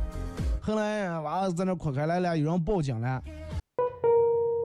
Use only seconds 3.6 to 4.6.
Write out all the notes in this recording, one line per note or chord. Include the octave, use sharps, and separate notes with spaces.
B4
A#4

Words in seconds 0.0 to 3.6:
后来娃娃在那哭开来了，有人报警了。